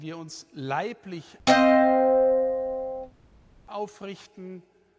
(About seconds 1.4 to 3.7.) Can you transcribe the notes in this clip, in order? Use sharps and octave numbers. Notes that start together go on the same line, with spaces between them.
C4 C5 D#5 F5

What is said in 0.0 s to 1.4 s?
wir uns leiblich